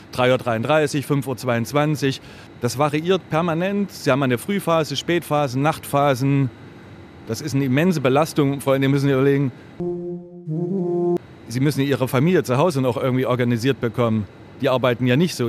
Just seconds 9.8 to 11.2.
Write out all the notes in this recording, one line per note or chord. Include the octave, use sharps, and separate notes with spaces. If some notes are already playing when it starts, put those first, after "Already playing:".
Already playing: F3
D#3
F3
G3
F3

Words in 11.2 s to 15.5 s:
Sie müssen Ihre Familie zu Hause noch irgendwie organisiert bekommen. Die arbeiten ja nicht so.